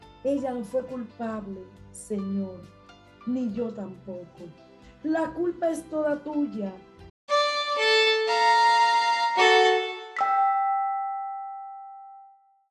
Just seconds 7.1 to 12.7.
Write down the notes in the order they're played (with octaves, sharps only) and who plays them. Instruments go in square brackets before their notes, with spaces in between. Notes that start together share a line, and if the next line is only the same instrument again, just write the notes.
[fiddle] D5
A4
F5 A#5
F#4 A4
[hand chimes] G5 E6 B6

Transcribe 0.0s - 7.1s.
ella no fue culpable, Señor, ni yo tampoco. La culpa es toda tuya,